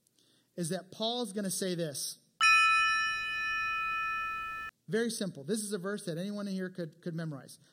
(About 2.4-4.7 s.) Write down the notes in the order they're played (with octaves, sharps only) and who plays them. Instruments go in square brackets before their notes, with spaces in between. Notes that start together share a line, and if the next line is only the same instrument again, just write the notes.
[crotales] E6 A6 D#7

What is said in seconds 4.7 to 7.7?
Very simple. This is a verse that anyone in here could, could memorize.